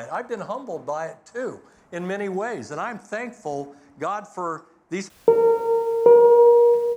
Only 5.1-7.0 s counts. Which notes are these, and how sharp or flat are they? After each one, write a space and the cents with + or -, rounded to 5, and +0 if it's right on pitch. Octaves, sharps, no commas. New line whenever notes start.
A#4 -25
A#4 +30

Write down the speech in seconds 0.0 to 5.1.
it. I've been humbled by it too in many ways. And I'm thankful, God, for these